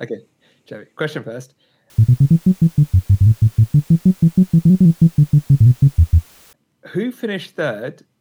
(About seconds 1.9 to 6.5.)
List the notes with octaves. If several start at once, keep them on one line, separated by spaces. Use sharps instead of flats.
A2
B2
C#3
E3
F#3
E3
D3
F#2
G2
G2
A2
A2
A2
D3
E3
F#3
E3
F#3
E3
E3
F#3
F#3
E3
E3
D3
D3
C#3
A2
B2
C#3
E2
E2